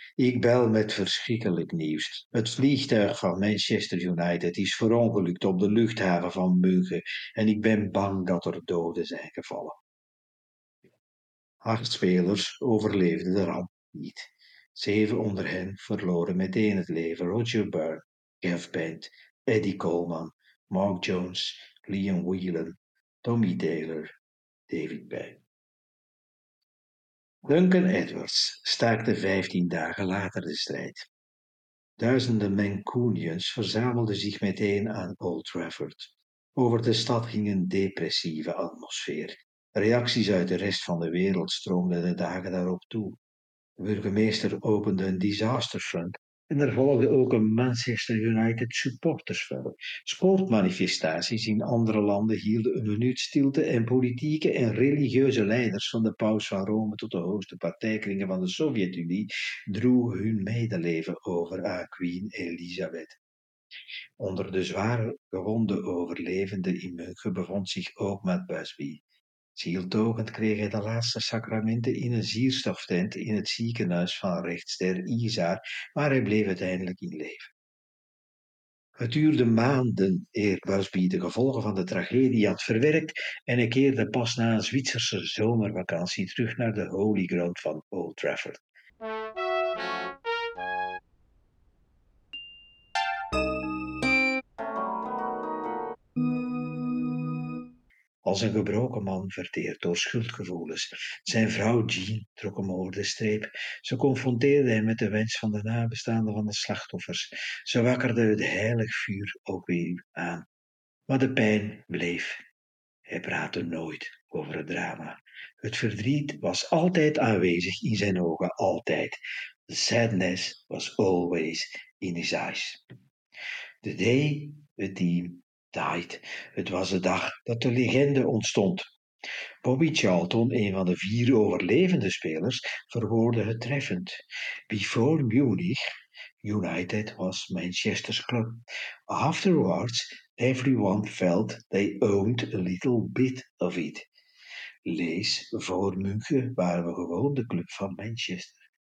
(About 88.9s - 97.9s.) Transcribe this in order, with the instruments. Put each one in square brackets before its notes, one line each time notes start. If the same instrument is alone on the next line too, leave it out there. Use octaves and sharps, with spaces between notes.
[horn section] A3
F#4 E5
F3 F#3 A3 C#4 F#4
A#4
F#2 G#5
[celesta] F7
[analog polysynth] F5 G5 A5
[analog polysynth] C2 D#6 E7 [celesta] D#4 A4 D#5
[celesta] D#4
[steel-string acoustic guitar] C4 [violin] D7
[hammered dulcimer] C3 A3 C#4
F#3 G3
D#3 B3
F#4
D#4
A#2 A4 B5
[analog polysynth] D#3 B3 D#6 D#7